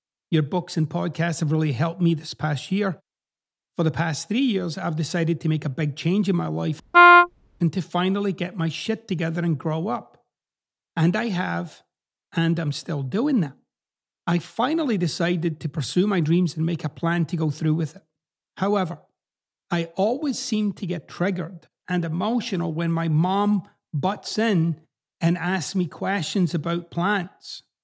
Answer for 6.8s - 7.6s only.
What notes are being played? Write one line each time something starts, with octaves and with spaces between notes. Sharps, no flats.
F4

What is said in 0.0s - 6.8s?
Your books and podcasts have really helped me this past year. For the past three years, I've decided to make a big change in my life